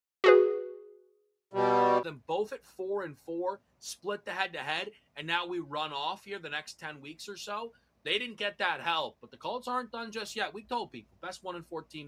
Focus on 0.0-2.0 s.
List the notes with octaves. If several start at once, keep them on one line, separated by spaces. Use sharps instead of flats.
F#4 G#4 B4
B2 G3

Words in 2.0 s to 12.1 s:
them both at four and four, split the head to head, and now we run off here the next ten weeks or so. They didn't get that help, but the Colts aren't done just yet. We told people best one in fourteen